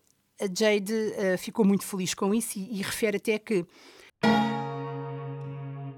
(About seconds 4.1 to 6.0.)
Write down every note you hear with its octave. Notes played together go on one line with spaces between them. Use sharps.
C#3 A3 A#4 F5 G#5